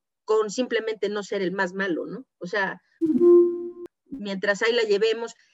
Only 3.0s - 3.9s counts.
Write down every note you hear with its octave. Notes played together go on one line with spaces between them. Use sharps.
E4
D#4
B3
F4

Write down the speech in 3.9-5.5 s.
mientras ahí la llevemos,